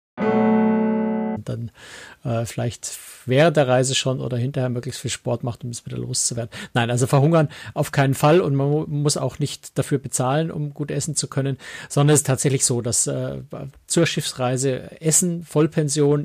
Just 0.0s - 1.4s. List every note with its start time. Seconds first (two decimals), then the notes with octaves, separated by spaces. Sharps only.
0.17 B2 F#3 A3